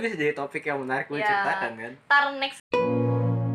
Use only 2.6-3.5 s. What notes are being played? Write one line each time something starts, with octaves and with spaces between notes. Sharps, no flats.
A#2 F3 A#3 C#4 B4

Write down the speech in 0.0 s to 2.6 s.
bisa jadi topik yang menarik gue Ya. ceritakan kan Ntar next